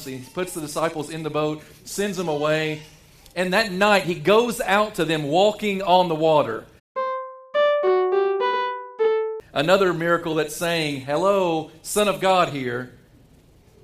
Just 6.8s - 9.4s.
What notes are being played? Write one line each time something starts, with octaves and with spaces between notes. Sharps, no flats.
C5
D5
F#4
G4
B4
A4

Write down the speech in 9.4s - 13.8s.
Another miracle that's saying, Hello, Son of God here.